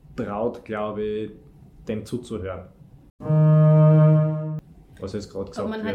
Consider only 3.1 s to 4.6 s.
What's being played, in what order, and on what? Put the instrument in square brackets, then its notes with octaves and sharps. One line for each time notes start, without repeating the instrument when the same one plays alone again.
[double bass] D#3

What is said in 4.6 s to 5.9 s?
was jetzt gerade gesagt Aber man wird.